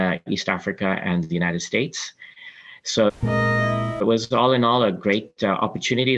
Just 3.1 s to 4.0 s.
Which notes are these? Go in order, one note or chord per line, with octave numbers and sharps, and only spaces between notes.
A#2 G#3 C4 A#4 D#5
E4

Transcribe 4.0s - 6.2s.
it was all in all a great uh, opportunity